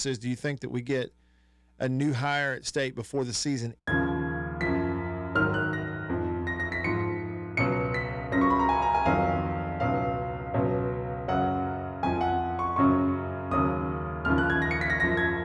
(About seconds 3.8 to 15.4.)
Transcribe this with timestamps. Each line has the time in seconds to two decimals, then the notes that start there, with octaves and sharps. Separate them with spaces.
3.87 D#2 C#3 F3 G#6
4.61 F#2 F3 B6
5.35 G#2 D#3 F#3 F6
5.54 F#6
5.73 A#6
6.09 F2 F3
6.47 A#6
6.60 A#6
6.72 B6
6.84 G#2 F3 C#7
7.57 C#2 B2 F#3 C#7
7.94 B6
8.32 C#2 C#3 F#3 A#6
8.41 C#6
8.50 B5
8.59 A#5
8.69 G#5
8.82 A#5
8.94 G#5
9.06 F2 D#3 F#3 F5
9.80 C#2 B2 F#3 F5
10.54 C#2 B2 F#3
11.28 F#2 C#3 F#3 F#5
12.03 F2 G#5
12.06 F3
12.21 F#5
12.59 C#6
12.76 F#2 C#3 F#3 C#6
13.51 D#2 C#3 F#3 D#6
14.25 D#2 C#3 F3 F6
14.38 F#6
14.50 G#6
14.62 A#6
14.71 C#7
14.81 B6
14.90 A#6
15.00 F#2 A#6
15.03 F3
15.17 G#6